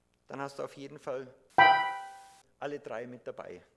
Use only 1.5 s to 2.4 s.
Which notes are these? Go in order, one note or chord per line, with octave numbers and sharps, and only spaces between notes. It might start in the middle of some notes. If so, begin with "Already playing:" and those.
G5 B5